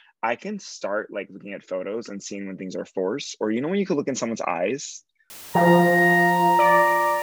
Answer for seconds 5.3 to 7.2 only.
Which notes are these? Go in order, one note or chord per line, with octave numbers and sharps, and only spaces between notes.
F3 A#5
D5